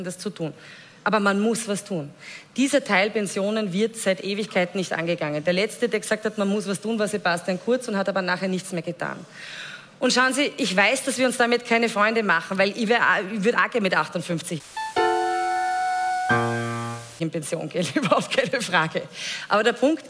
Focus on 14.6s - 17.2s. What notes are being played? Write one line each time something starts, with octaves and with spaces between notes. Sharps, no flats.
A5
F4 A4 F#5
A#2 G6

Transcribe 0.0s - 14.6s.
das zu tun. Aber man muss was tun. Dieser Teil Pensionen wird seit Ewigkeiten nicht angegangen. Der letzte, der gesagt hat, man muss was tun, war Sebastian Kurz und hat aber nachher nichts mehr getan. Und schauen Sie, ich weiß, dass wir uns damit keine Freunde machen, weil ich, ich würde auch mit 58